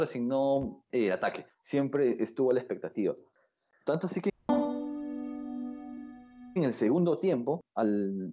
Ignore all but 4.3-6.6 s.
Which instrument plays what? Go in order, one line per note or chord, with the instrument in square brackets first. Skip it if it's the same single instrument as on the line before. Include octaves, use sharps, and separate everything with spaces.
[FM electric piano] B3 [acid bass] D4